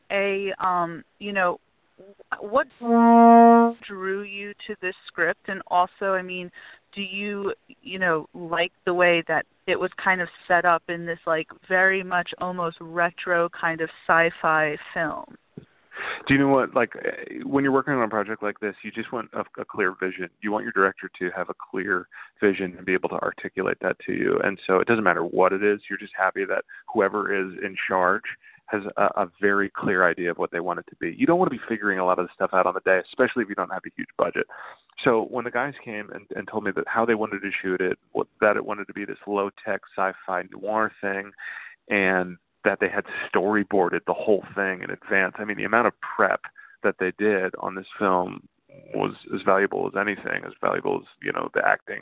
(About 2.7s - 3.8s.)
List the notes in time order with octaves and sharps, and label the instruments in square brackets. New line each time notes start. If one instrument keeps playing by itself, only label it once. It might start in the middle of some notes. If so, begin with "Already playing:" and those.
[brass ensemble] A#3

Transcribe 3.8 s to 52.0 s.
drew you to this script and also i mean do you you know like the way that it was kind of set up in this like very much almost retro kind of sci-fi film Do you know what? Like when you're working on a project like this, you just want a, a clear vision. You want your director to have a clear vision and be able to articulate that to you. And so it doesn't matter what it is. You're just happy that whoever is in charge has a, a very clear idea of what they want it to be. You don't want to be figuring a lot of the stuff out on the day, especially if you don't have a huge budget. So when the guys came and, and told me that how they wanted to shoot it, what, that it wanted to be this low tech sci-fi noir thing, and that they had storyboarded the whole thing in advance. I mean, the amount of prep that they did on this film was as valuable as anything, as valuable as you know the acting